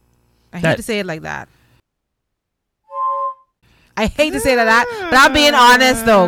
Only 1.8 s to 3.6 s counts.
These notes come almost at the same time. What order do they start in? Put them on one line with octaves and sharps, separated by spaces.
A5 C#5 C6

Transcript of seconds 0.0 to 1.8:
I hate to say it like that.